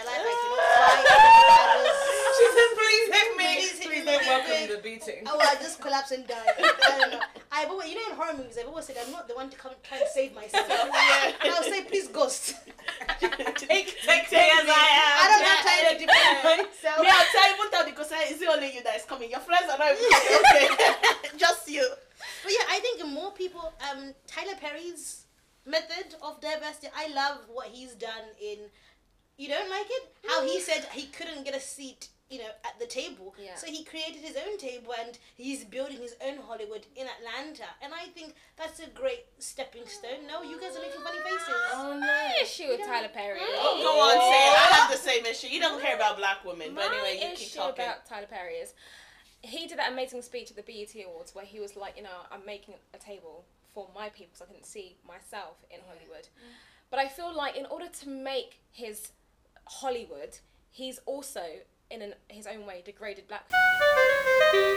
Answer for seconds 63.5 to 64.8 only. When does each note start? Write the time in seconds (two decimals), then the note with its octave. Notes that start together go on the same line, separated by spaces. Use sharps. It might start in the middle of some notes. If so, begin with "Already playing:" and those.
63.53 F#5
63.81 D5
63.97 C5
64.09 C#5
64.26 C5
64.41 D#5
64.53 G4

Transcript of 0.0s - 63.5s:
life. I cannot fight. She said, please hit me. Please hit Please me, don't hit welcome the beating. oh, I just collapse and die. I don't know. I've always, you know, in horror movies, I've always said I'm not the one to come try and save myself. Yeah. I'll say, please, ghost. take, take, me as I am. I don't have time to defend myself. Me, I'll tell you one thing because it's only you that is coming. Your friends are not even coming. Okay, just you. But yeah, I think more people. Um, Tyler Perry's method of diversity. I love what he's done in. You don't like it? How he said he couldn't get a seat. You know, at the table. Yeah. So he created his own table and he's building his own Hollywood in Atlanta. And I think that's a great stepping stone. No, you guys are making funny faces. Oh, no. my issue with Tyler Perry. Oh, go on, say it. I have the same issue. You don't care about black women, but My anyway, you keep issue talking. about Tyler Perry is he did that amazing speech at the BET Awards where he was like, you know, I'm making a table for my people so I can see myself in Hollywood. But I feel like in order to make his Hollywood, he's also in an, his own way degraded black